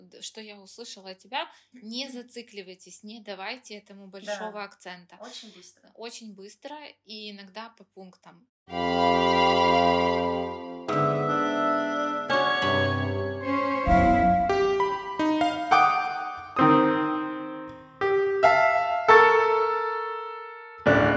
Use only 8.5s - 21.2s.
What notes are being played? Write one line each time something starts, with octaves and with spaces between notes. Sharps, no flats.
F2 G4 F5 B5
G#2 D3 B3 E5
D4
C#4 D4 F#4 C#5
G2 C3 B5
C#4 C5 C#5
F#2 F#3 B3 E4 F5
G4
B5
D#4
F5
F#5 G5 D6 D#6
D#3 C4 D#6
G4
E5 F5 A5
A4 A#4 A5 C#6 A6
D1 C#3 D4 F#6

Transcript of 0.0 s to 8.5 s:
что я услышала от тебя, не зацикливайтесь, не давайте этому большого да. акцента. Очень быстро. Очень быстро и иногда по пунктам.